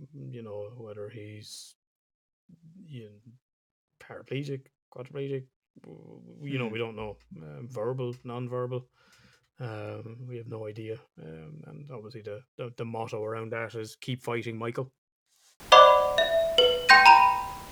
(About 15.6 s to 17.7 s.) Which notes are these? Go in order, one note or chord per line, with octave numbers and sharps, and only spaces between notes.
C5 D5 D#5 F#5 B5 D6
E5
B4
G5 C6 G6 A#6 D#7
A#5 B5 D#7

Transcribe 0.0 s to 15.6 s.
You know whether he's you know, paraplegic, quadriplegic. You know, Hmm. we don't know. Um, verbal, non-verbal. Um, we have no idea. Um, and obviously, the, the the motto around that is "Keep fighting, Michael."